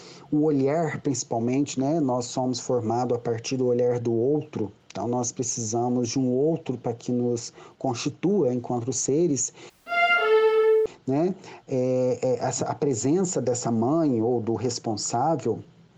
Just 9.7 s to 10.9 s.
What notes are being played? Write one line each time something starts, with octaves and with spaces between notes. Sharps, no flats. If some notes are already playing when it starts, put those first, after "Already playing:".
F5
A4